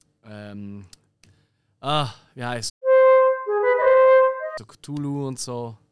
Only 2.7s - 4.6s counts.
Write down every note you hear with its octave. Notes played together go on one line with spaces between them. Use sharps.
C5
G#4
B4
D#5
C5
D#5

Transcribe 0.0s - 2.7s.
Ähm, ah, wie heißt es?